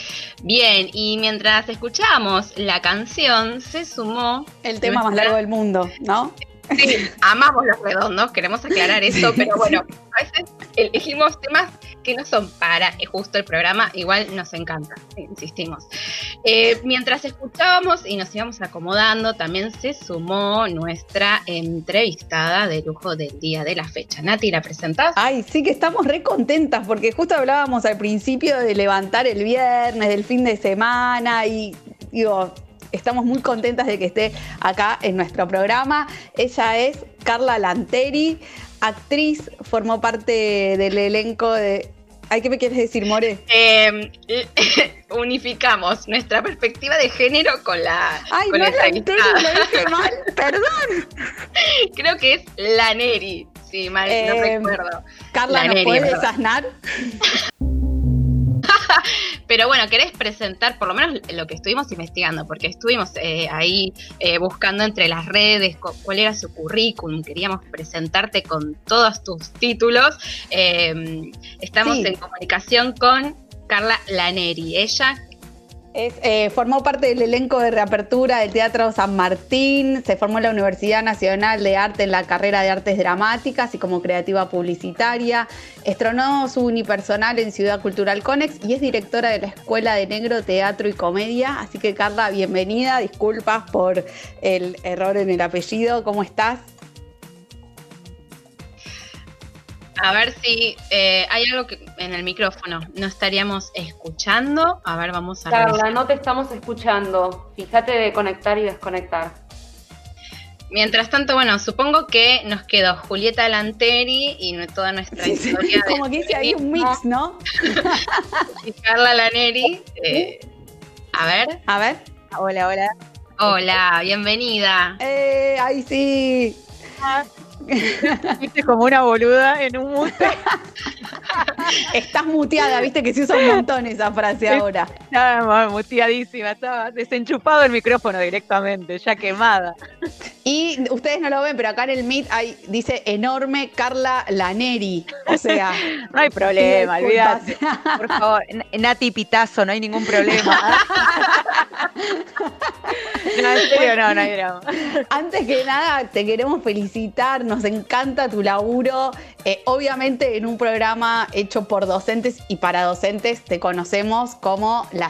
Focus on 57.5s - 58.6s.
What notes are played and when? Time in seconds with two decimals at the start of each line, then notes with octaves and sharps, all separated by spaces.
57.61 C2 C4
57.82 C4
58.03 C3 B3
58.24 B3
58.47 A2 C4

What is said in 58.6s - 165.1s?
Pero bueno, ¿querés presentar por lo menos lo que estuvimos investigando? Porque estuvimos eh, ahí eh, buscando entre las redes cuál era su currículum, queríamos presentarte con todos tus títulos. estamos en comunicación con Carla Laneri. Ella eh, formó parte del elenco de reapertura del Teatro San Martín, se formó en la Universidad Nacional de Arte en la carrera de Artes Dramáticas y como creativa publicitaria. Estrenó su unipersonal en Ciudad Cultural Conex y es directora de la Escuela de Negro, Teatro y Comedia. Así que Carla, bienvenida. Disculpas por el error en el apellido. ¿Cómo estás? A ver si eh, hay algo que en el micrófono no estaríamos escuchando. A ver, vamos a Carla, no te estamos escuchando. Fíjate de conectar y desconectar. Mientras tanto, bueno, supongo que nos quedó Julieta Lanteri y toda nuestra historia. como que dice ahí un mix, ¿no? y Carla Laneri. Eh, a ver. A ver. Hola, hola. Hola, bienvenida. Eh, ahí sí. Viste como una boluda en un mute. Estás muteada, viste que se usa un montón esa frase ahora. Estaba muteadísima, estaba desenchupado el micrófono directamente, ya quemada. Y ustedes no lo ven, pero acá en el Meet hay, dice enorme Carla Laneri. O sea. no hay problema, olvídate. Por favor, Nati Pitazo, no hay ningún problema. no, en serio, no, no hay drama. Antes que nada, te queremos felicitar, nos encanta tu laburo. Eh, obviamente, en un programa hecho por docentes y para docentes, te conocemos como la